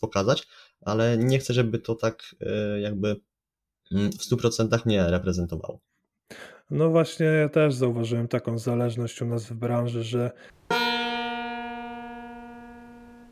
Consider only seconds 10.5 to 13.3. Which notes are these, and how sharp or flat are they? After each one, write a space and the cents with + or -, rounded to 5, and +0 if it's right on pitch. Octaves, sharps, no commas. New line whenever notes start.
A#3 +45 A#4 -10